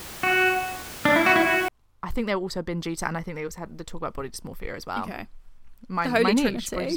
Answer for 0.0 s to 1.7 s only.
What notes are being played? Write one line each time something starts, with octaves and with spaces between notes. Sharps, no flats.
F#4
D4
E4
F#4
E4
F#4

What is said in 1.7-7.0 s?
I think they were also binge eater, and I think they also had the talk about body dysmorphia as well. Okay. My, The Holy my niche, Trinity.